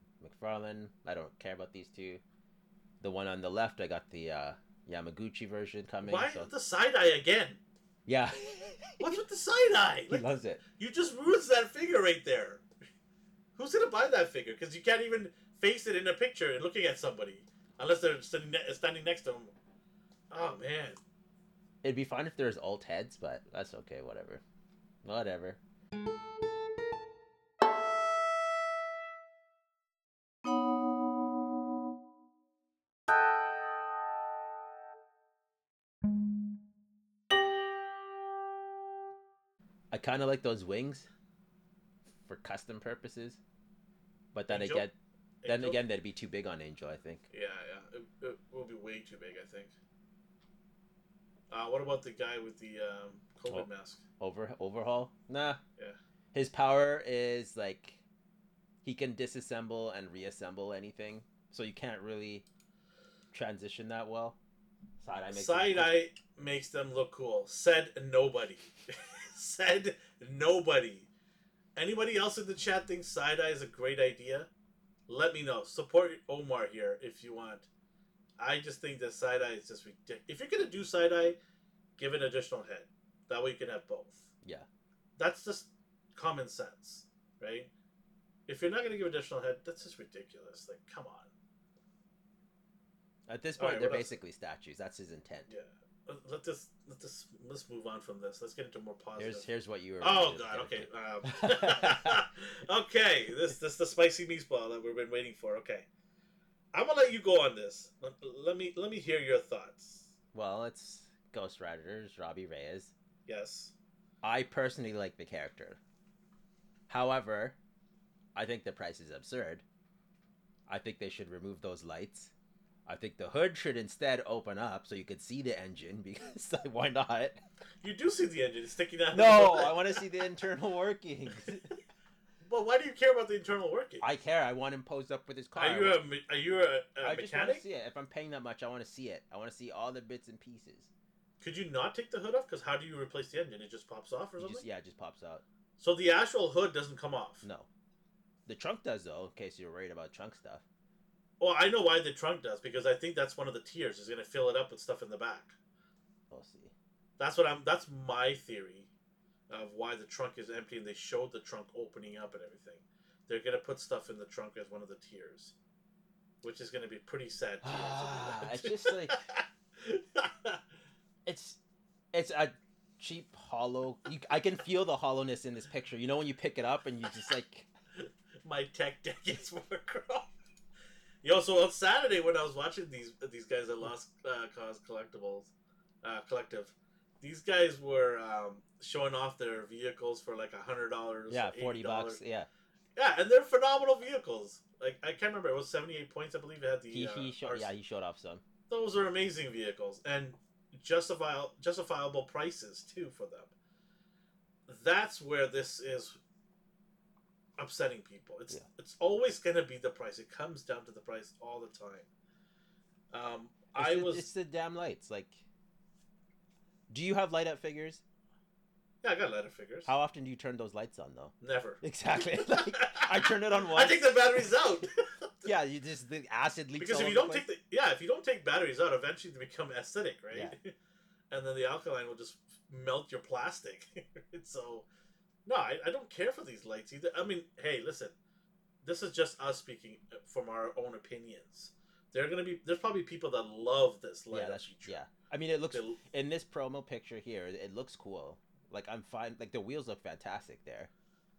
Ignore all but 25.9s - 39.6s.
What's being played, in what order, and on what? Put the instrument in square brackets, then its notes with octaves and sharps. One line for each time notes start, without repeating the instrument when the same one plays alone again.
[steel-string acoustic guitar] G#3
A4
A4
A#4
A5
[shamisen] A4 [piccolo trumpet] E5
[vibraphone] B3 D#4 C#5 F#5 B5
[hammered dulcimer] A4 D#5 F#5 G5
[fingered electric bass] G#3
[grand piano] G4 A#6 F#7